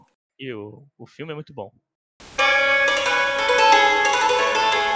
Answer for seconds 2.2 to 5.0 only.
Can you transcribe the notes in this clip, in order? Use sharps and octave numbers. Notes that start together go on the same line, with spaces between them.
C#4 D5
D5
C#5
C#4 B4
A4
B4
A4
G#4
C#5
B4
A4
B4
A3 C#5
G#3 A4
A3
G#4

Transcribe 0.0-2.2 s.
e o, o filme é muito bom.